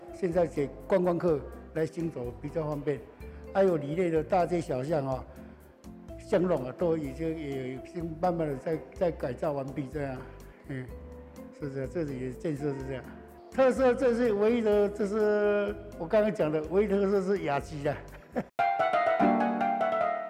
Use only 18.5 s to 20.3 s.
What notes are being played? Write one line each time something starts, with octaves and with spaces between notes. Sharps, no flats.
F5 G5
E5 F#5
D#5 F5
E5 F#5
G3 A#3 D4 F#4 F5 G5
F#5 G#5
F5 G5
E5 F#5
E5
D#5 F5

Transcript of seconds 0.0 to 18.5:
现在给观光客来行走比较方便。还有里内的大街小巷啊。香龙啊，都已经也已经慢慢的在在改造完毕，这样，嗯，是这样，这里建设是这样。特色这是唯一的，这是我刚刚讲的唯一特色是雅集的，